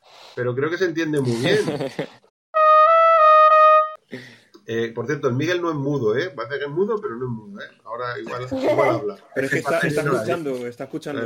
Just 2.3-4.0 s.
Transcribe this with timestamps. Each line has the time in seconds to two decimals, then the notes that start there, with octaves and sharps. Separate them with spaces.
2.55 D#5
2.87 E5
3.18 D#5
3.50 D#5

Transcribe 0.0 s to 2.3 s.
Pero creo que se entiende muy bien.